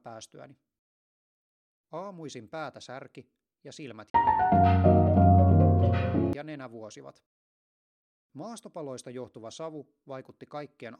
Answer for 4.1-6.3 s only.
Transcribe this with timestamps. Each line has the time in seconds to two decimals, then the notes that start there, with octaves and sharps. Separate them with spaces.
4.14 A#5
4.27 A5
4.39 F#5
4.52 F#2 F5
4.84 D#3 F#3 A#3 D#5
5.07 D#5
5.16 F#2 F5
5.38 C#5
5.49 D#3 F#3 A#3
5.60 C5
5.81 A#2 C#5
6.03 C5
6.14 A3 C#4 F4